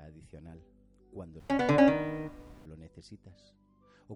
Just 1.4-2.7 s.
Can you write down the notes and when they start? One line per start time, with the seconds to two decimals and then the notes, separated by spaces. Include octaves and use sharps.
1.50 C#4
1.59 B3
1.69 D3
1.78 C#4
1.88 D#3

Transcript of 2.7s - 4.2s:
lo necesitas o